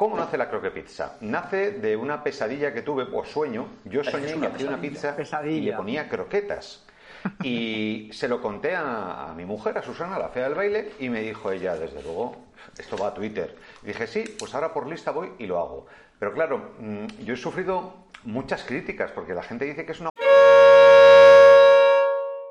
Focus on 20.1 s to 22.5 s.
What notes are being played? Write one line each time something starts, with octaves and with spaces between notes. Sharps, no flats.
A#4 C#5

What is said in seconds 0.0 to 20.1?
¿Cómo nace la croque pizza? Nace de una pesadilla que tuve, o sueño. Yo soñé que una hacía una pesadilla. pizza y Pesadilla. le ponía croquetas. Y se lo conté a, mi mujer, a Susana, la fea del baile, y me dijo ella, desde luego, esto va a Twitter. Dije, sí, pues ahora por lista voy y lo hago. Pero claro, mm, yo he sufrido muchas críticas, porque la gente dice que es una